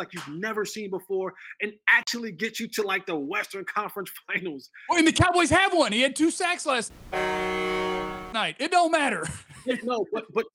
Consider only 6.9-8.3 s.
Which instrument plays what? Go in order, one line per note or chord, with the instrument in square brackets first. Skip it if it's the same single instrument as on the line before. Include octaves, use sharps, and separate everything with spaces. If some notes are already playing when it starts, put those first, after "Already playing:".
[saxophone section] D#3 F#3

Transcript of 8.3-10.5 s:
night. It don't matter. no, but but